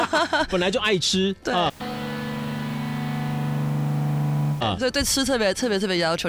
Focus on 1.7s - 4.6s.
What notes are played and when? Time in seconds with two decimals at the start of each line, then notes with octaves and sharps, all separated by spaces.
1.81 D2 B3